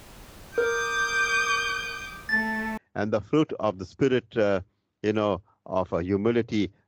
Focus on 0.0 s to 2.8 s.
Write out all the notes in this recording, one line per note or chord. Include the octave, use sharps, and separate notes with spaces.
A#4 D6 D#6 G6
A3 A6